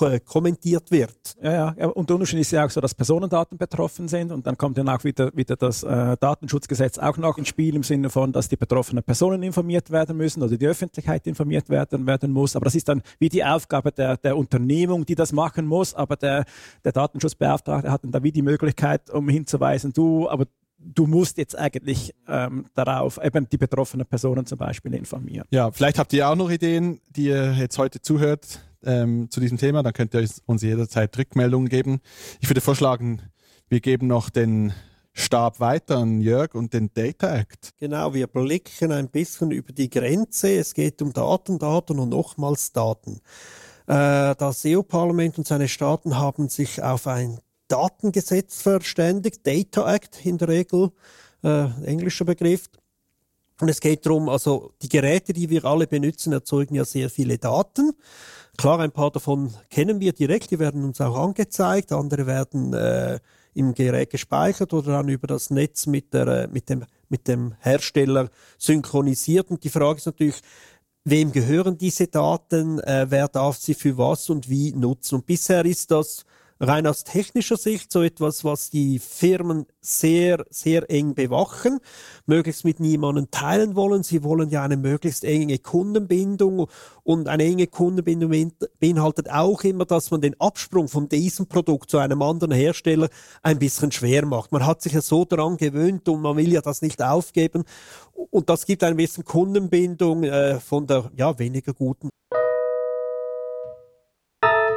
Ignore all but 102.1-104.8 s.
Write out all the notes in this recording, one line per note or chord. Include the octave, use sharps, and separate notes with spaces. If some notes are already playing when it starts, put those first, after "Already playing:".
B4 D#5
A4 E5 A#5 D#6 E6 A6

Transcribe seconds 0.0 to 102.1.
kommentiert wird. Ja, ja, und der Unterschied ist ja auch so, dass Personendaten betroffen sind und dann kommt dann auch wieder, wieder das äh, Datenschutzgesetz auch noch ins Spiel im Sinne von, dass die betroffenen Personen informiert werden müssen oder die Öffentlichkeit informiert werden, werden muss. Aber das ist dann wie die Aufgabe der, der Unternehmung, die das machen muss. Aber der, der Datenschutzbeauftragte hat dann da wie die Möglichkeit, um hinzuweisen, du, aber du musst jetzt eigentlich ähm, darauf eben die betroffenen Personen zum Beispiel informieren. Ja, vielleicht habt ihr auch noch Ideen, die ihr jetzt heute zuhört ähm, zu diesem Thema. Dann könnt ihr uns jederzeit Rückmeldungen geben. Ich würde vorschlagen, wir geben noch den Stab weiter an Jörg und den Data Act. Genau, wir blicken ein bisschen über die Grenze. Es geht um Daten, Daten und nochmals Daten. Äh, das EU-Parlament und seine Staaten haben sich auf ein Datengesetz verständigt, Data Act in der Regel, äh, englischer Begriff. Und es geht darum, also die Geräte, die wir alle benutzen, erzeugen ja sehr viele Daten. Klar, ein paar davon kennen wir direkt, die werden uns auch angezeigt, andere werden äh, im Gerät gespeichert oder dann über das Netz mit, der, äh, mit, dem, mit dem Hersteller synchronisiert. Und die Frage ist natürlich, wem gehören diese Daten, äh, wer darf sie für was und wie nutzen. Und bisher ist das rein aus technischer Sicht so etwas, was die Firmen sehr, sehr eng bewachen, möglichst mit niemandem teilen wollen. Sie wollen ja eine möglichst enge Kundenbindung und eine enge Kundenbindung beinhaltet auch immer, dass man den Absprung von diesem Produkt zu einem anderen Hersteller ein bisschen schwer macht. Man hat sich ja so daran gewöhnt und man will ja das nicht aufgeben. Und das gibt ein bisschen Kundenbindung äh, von der ja weniger guten.